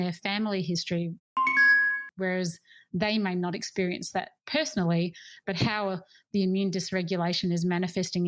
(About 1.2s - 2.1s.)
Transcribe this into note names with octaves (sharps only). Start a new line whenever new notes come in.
C6
C#7
G#6